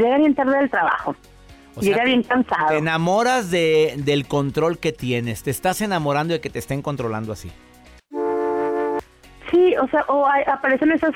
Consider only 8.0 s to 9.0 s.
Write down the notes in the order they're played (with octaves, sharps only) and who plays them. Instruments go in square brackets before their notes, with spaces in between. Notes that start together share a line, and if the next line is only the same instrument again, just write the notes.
[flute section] D4 F4 A4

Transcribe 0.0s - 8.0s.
llega bien tarde del trabajo. O sea, llega bien cansado. Te enamoras de, del control que tienes. Te estás enamorando de que te estén controlando así.